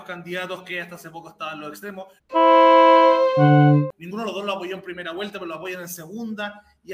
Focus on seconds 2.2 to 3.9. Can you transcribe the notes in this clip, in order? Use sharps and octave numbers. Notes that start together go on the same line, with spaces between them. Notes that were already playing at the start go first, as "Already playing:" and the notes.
E4 C5
D3 F#5